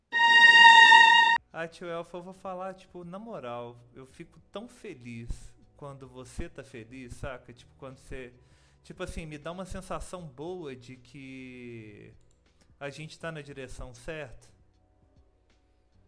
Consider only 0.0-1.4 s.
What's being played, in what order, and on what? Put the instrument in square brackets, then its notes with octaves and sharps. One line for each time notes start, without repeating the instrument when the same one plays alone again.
[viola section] A#5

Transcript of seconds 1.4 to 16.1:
Ah, tio Elfa, eu vou falar, tipo, na moral, eu fico tão feliz quando você tá feliz, saca? Tipo, quando você. Tipo assim, me dá uma sensação boa de que a gente tá na direção certa.